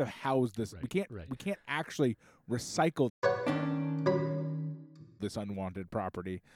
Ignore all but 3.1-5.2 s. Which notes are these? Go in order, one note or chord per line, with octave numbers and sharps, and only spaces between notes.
B4 C#5 F#5
D#3 C#4 D4
F#3 B5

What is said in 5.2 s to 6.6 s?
this unwanted property.